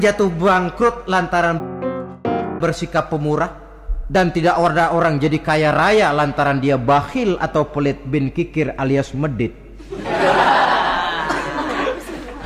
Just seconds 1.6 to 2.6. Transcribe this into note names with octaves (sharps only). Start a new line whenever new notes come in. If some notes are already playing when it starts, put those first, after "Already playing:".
Already playing: F2 C3 F#3
C4
F1 D#2 D#3 F#3 A#3